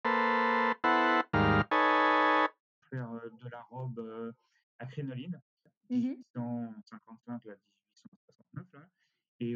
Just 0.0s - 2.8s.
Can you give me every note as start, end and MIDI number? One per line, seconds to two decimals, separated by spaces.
0.05 0.72 58
0.05 0.72 69
0.05 0.72 71
0.05 0.72 72
0.84 1.21 59
0.84 1.21 64
0.84 1.21 69
0.84 1.21 72
0.84 1.21 78
1.34 1.62 39
1.34 1.62 44
1.34 1.62 55
1.34 1.62 70
1.34 1.62 77
1.71 2.46 63
1.71 2.46 69
1.71 2.46 71
1.71 2.46 73
1.71 2.46 80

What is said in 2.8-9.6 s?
faire de la robe à crénoline, 1855, mmh 1869, là, et